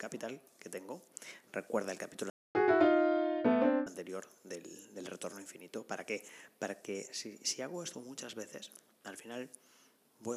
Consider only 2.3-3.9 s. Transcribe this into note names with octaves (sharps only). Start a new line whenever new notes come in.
F#4 G#4
E4 F#4
D#4 F4
A3 B3
C4 D4